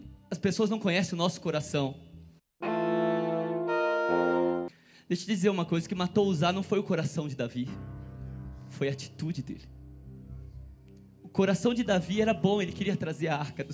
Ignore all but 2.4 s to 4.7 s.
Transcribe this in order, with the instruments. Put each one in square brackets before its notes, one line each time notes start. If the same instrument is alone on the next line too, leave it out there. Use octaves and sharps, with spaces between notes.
[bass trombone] E3 [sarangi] A3 [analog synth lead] F4
[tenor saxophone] A#4 [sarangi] D#5
[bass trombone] F2 [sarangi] C4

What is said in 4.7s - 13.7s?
Deixa eu te dizer uma coisa: que matou Uzá não foi o coração de Davi, foi a atitude dele. O coração de Davi era bom, ele queria trazer a arca do